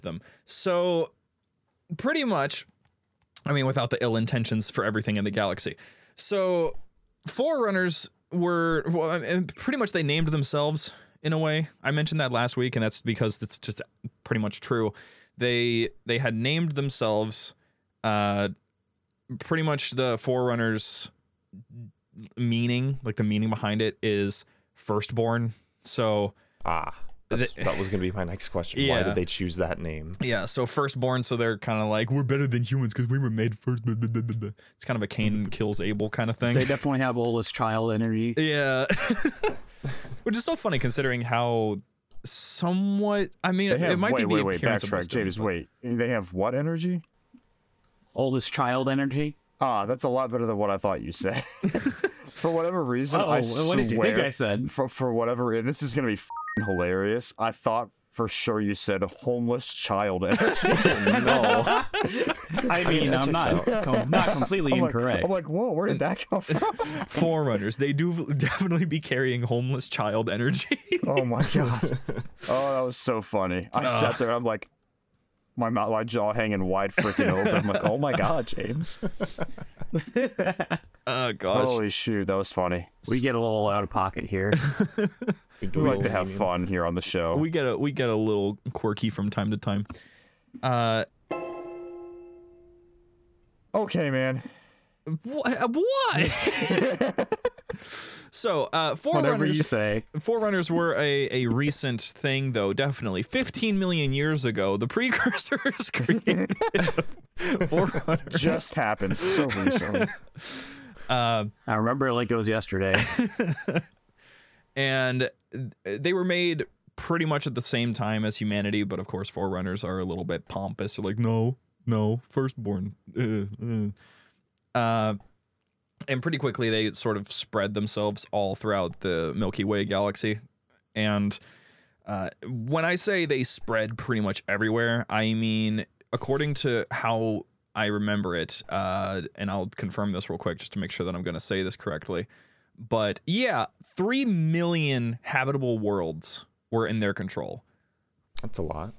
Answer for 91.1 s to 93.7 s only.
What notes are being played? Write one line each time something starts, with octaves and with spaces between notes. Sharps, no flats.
F4 C5 E5 G#5